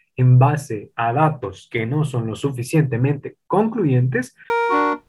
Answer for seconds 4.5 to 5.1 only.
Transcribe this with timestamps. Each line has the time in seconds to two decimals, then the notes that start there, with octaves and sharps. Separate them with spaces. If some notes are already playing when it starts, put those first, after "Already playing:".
Already playing: A#4
4.70 D4 F#4